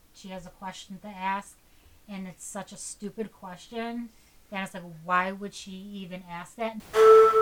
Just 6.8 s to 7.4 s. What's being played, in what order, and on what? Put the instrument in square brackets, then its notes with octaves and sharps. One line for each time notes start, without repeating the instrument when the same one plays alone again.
[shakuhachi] A4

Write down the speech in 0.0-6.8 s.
She has a question to ask, and it's such a stupid question that it's like, why would she even ask that?